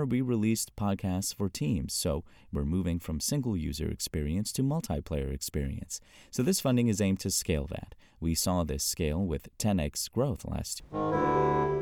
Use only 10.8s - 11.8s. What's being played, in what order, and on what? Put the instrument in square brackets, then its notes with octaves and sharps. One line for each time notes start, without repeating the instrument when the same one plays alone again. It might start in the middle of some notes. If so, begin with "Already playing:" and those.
[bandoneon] G#2 D#3
[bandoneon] D2 D3 E4 [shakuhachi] B4
[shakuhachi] G4